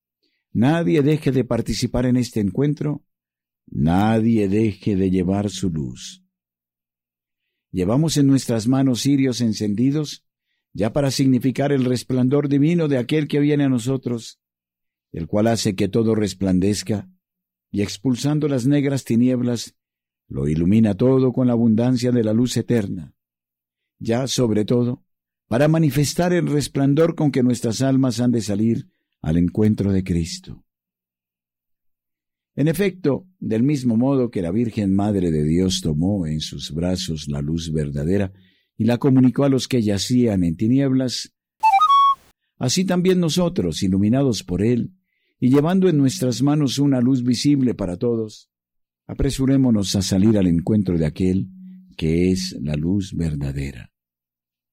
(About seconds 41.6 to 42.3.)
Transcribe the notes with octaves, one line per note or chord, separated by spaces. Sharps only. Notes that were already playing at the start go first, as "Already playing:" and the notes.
A5
G5
D#6
C#6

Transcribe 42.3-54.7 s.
así también nosotros, iluminados por Él, y llevando en nuestras manos una luz visible para todos, apresurémonos a salir al encuentro de aquel que es la luz verdadera.